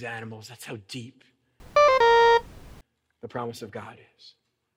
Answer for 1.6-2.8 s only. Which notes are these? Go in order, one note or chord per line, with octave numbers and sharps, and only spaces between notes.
D5
C5
A#4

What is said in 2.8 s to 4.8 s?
the promise of God is.